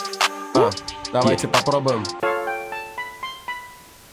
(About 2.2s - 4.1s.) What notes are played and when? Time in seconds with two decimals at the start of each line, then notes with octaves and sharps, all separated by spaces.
2.23 F4 A4 C#5 F5
2.47 G5
2.72 A5
2.98 B5
3.23 C6
3.48 B5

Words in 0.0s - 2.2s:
А, давайте попробуем.